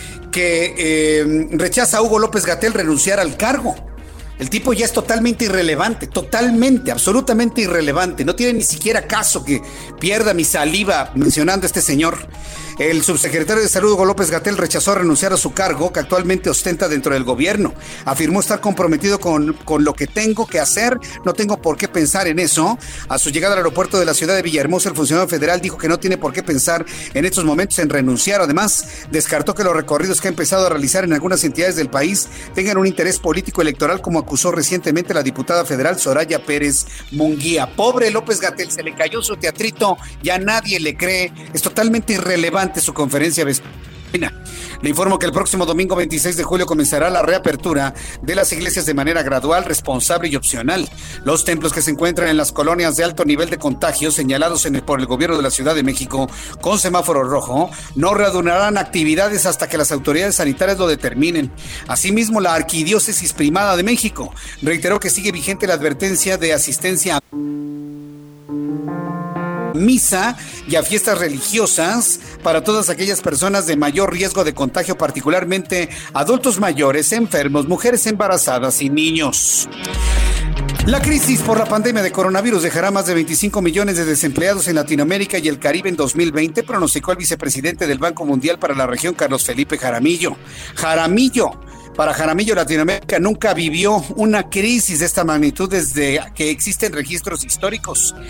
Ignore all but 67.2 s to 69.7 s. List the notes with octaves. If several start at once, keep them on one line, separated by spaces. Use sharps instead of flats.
D3
D3
D#3
F3
F3
F3
A#3